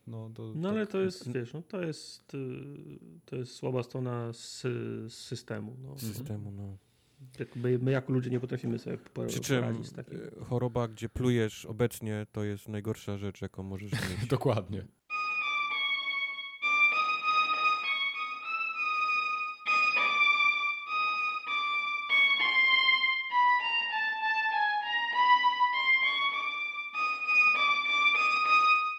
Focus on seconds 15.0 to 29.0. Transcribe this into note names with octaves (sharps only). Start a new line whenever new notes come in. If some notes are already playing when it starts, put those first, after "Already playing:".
D#6
D6
C#6
D6
D#6
D#6
D#6
C#6
D#6
E6
D#6
D#6
D6
D#6
D6
C#6
C6
B5
A#5
A5
A5
G#5
A#5
B5
C6
C#6
D6
D#6
D#6
D6
D6
D#6
D#6